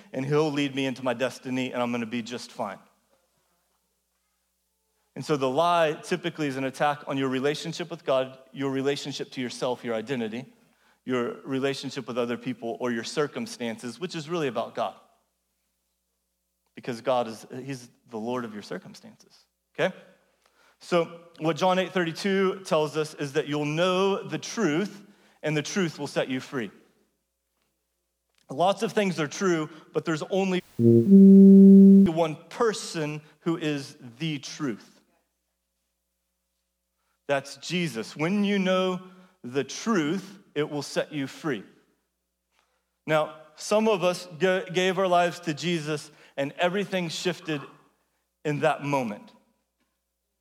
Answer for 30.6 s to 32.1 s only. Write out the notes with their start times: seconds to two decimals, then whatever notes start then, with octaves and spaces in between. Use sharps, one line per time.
30.79 A#2
31.08 G3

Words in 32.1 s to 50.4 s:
one person who is the truth. That's Jesus. When you know the truth, it will set you free. Now, some of us gave our lives to Jesus and everything shifted in that moment.